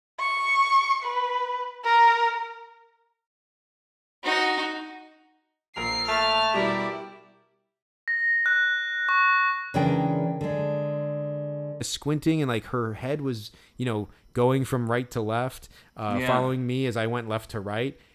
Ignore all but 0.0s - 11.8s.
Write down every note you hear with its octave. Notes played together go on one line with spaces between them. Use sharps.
C#6
B4
A#4
D#4 F#4
A#1 A#4 C7 F7
A3 A5 F6
B2 G3 E4 G4 A#4 D5
A#6
F#6
C#6
C#3 E3 G#3 D4 A#4 G5
D3 G#3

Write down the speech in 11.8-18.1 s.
of squinting, and like her head was, you know, going from right to left, uh, Yeah. following me as I went left to right,